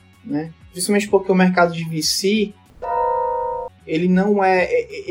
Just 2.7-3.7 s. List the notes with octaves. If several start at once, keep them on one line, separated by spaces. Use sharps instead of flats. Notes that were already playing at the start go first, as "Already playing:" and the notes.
B4 C5 D#5 F5 A#5 B5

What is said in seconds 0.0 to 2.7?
Né? Principalmente porque o mercado de VC,